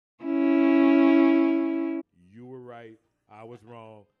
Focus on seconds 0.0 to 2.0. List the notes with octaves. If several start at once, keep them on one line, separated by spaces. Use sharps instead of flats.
C#4 E4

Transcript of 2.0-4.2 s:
You were right. I was wrong.